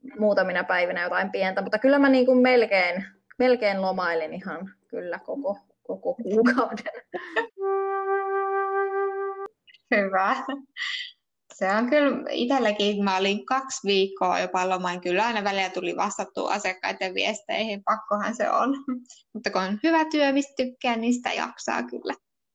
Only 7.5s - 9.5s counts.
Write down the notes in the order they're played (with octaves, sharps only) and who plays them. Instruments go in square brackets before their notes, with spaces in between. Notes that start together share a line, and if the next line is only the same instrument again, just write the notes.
[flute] G4